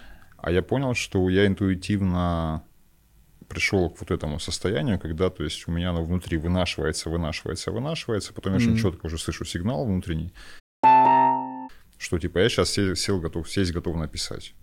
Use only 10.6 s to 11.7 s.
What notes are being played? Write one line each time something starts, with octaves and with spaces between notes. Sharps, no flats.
C3 A5
A#5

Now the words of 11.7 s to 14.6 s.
что типа я сейчас сел, сел готов, сесть готов написать.